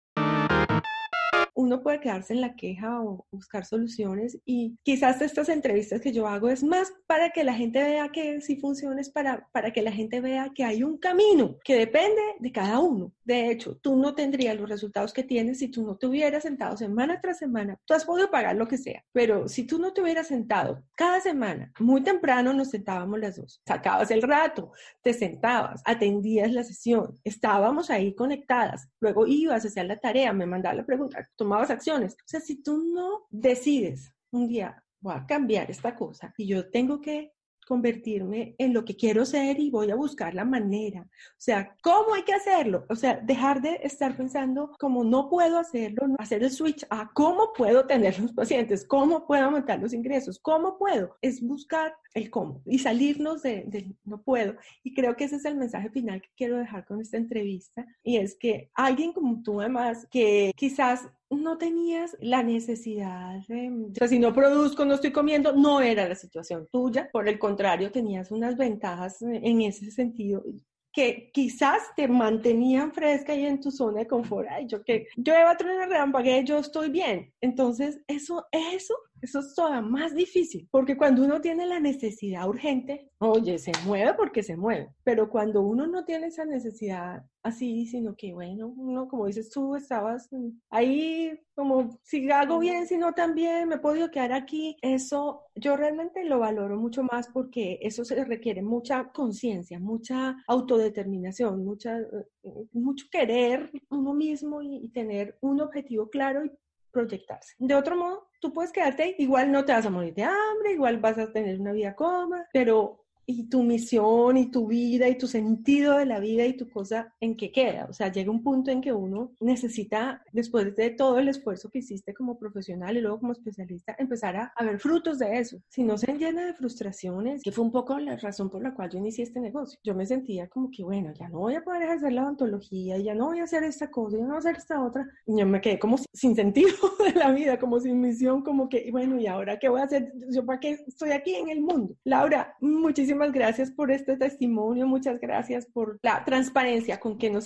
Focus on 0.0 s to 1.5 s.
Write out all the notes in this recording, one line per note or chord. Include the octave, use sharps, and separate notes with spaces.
D#3 A3 D4
D#2 G3 F4 G#4 A#4 C5
A2 D#3 E3 A#3
A5
E5 F5
F4 G#4 D5 D#5 F5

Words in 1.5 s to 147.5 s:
Uno puede quedarse en la queja o buscar soluciones y quizás estas entrevistas que yo hago es más para que la gente vea que si funciona, es para, para que la gente vea que hay un camino que depende de cada uno de hecho, tú no tendrías los resultados que tienes si tú no te hubieras sentado semana tras semana. Tú has podido pagar lo que sea, pero si tú no te hubieras sentado cada semana, muy temprano nos sentábamos las dos, sacabas el rato, te sentabas, atendías la sesión, estábamos ahí conectadas, luego ibas a hacer la tarea, me mandabas la pregunta, tomabas acciones. O sea, si tú no decides un día, voy a cambiar esta cosa y yo tengo que convertirme en lo que quiero ser y voy a buscar la manera. O sea, ¿cómo hay que hacerlo? O sea, dejar de estar pensando como no puedo hacerlo, hacer el switch a cómo puedo tener los pacientes, cómo puedo aumentar los ingresos, cómo puedo. Es buscar el cómo y salirnos de, de, no puedo. Y creo que ese es el mensaje final que quiero dejar con esta entrevista y es que alguien como tú además que quizás no tenías la necesidad de, o sea, si no produzco, no estoy comiendo, no era la situación tuya, por el contrario, tenías unas ventajas en ese sentido que quizás te mantenían fresca y en tu zona de confort. Ay, yo que yo a yo estoy bien. Entonces, eso, eso, eso es todavía más difícil, porque cuando uno tiene la necesidad urgente, oye, se mueve porque se mueve, pero cuando uno no tiene esa necesidad así, sino que, bueno, uno, como dices tú, estabas ahí como, si hago bien, si no también, me he podido quedar aquí, eso yo realmente lo valoro mucho más porque eso se requiere mucha conciencia, mucha autodeterminación, mucha, mucho querer uno mismo y, y tener un objetivo claro y proyectarse. De otro modo, tú puedes quedarte, igual no te vas a morir de hambre, igual vas a tener una vida cómoda, pero y tu misión y tu vida y tu sentido de la vida y tu cosa en qué queda. O sea, llega un punto en que uno necesita, después de todo el esfuerzo que hiciste como profesional y luego como especialista, empezar a, ver frutos de eso. Si no se llena de frustraciones, que fue un poco la razón por la cual yo inicié este negocio. Yo me sentía como que, bueno, ya no voy a poder ejercer la odontología, ya no voy a hacer esta cosa, ya no voy a hacer esta otra. Y yo me quedé como sin sentido de la vida, como sin misión, como que, bueno, ¿y ahora qué voy a hacer? ¿Yo para qué estoy aquí en el mundo? Laura, muchísimas muchísimas gracias por este testimonio, muchas gracias por la transparencia con que nos